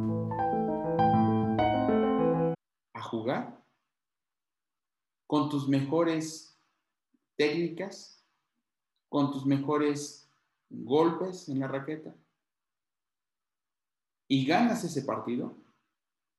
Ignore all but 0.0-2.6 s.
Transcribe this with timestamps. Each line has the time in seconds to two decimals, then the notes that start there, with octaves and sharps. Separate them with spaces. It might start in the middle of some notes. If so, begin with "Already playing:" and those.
Already playing: A2
0.09 E3
0.23 E3
0.31 A5
0.38 E3 G5
0.53 A3
0.68 D#4
0.84 E3
0.98 A2 G5
1.13 A2
1.28 A3
1.43 A2
1.58 D#4 F#5
1.74 C4
1.88 A3
2.03 C4
2.18 E3
2.34 E3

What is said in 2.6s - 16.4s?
a jugar con tus mejores técnicas, con tus mejores golpes en la raqueta y ganas ese partido,